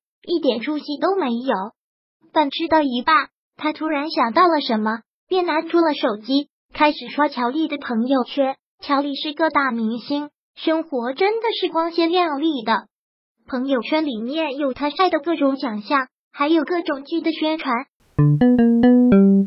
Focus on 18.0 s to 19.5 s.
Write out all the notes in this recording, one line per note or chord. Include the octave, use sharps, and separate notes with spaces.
D3
B3
A#3
B3
G3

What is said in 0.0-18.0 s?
一点出息都没有。饭吃到一半，他突然想到了什么，便拿出了手机，开始刷乔丽的朋友圈。乔丽是个大明星，生活真的是光鲜亮丽的。朋友圈里面有他晒的各种奖项，还有各种剧的宣传。